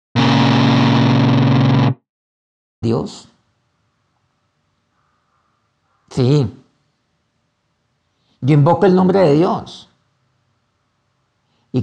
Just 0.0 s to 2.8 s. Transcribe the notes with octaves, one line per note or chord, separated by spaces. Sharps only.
A#2 C#3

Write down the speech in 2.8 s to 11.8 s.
Dios. Sí. Yo invoco el nombre de Dios. Y